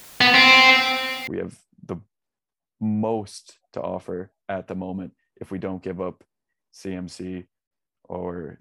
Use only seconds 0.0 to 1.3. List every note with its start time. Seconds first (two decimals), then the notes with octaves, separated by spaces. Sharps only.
0.21 B3
0.35 C4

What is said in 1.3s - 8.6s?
we have the most to offer at the moment if we don't give up CMC or